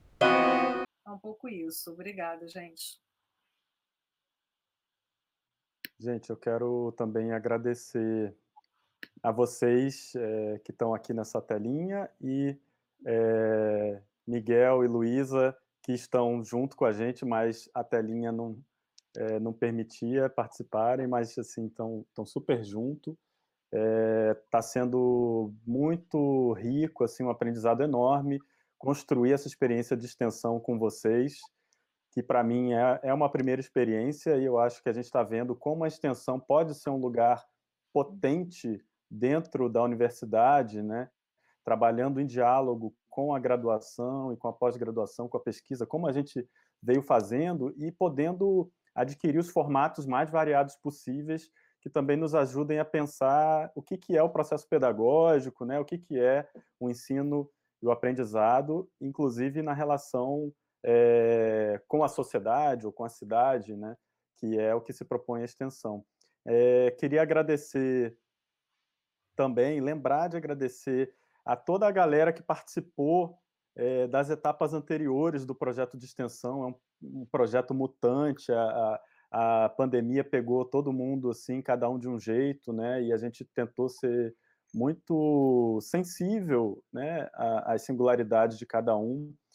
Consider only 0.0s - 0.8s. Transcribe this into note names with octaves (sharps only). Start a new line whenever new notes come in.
E3 F3 B3 C4 F#4 D#5